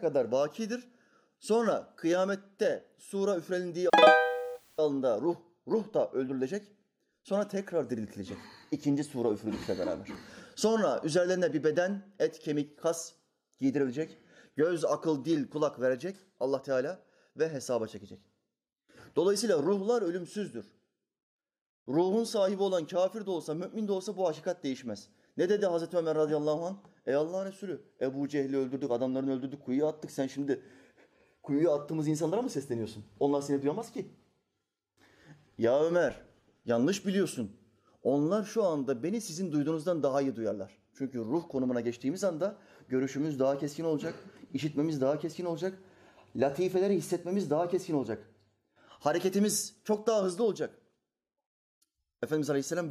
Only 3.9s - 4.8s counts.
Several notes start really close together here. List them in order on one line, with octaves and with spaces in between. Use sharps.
G#5 B4 D#5 G5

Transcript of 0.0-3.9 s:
kadar bakidir. Sonra kıyamette sura üfrelindiği